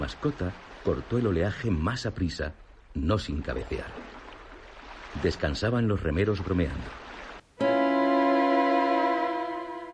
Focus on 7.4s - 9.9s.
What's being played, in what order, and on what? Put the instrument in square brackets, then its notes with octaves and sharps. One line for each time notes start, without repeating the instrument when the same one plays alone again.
[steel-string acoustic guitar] C#4 [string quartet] E4 F4 B4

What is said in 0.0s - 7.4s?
mascota cortó el oleaje más a prisa, no sin cabecear. Descansaban los remeros bromeando.